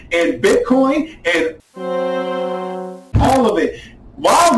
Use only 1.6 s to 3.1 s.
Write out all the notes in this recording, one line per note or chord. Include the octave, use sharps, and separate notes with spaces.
F#3 C4 C5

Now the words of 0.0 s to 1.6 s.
and Bitcoin and